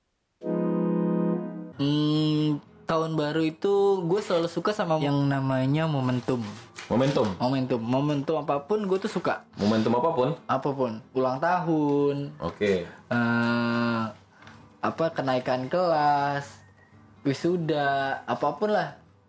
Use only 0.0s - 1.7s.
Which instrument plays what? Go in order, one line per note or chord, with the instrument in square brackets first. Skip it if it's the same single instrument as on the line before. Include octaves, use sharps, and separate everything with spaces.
[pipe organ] F3 G#3 B3 D#4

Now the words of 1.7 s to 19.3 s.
Hmm, tahun baru itu gue selalu suka sama yang namanya momentum. Momentum, Momentum, momentum apa pun gue tuh suka. momentum apa pun. Apa pun, ulang tahun, Oke, eh apa kenaikan kelas, wisuda, apa pun lah.